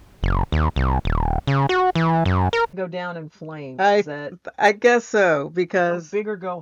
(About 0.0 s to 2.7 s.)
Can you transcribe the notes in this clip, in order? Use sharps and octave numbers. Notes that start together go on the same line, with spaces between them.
F#1
D#2
C2
D#1
C#3
F#4
E3
F#2
A#4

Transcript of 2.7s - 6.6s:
go down in flames. I I guess so go because big or go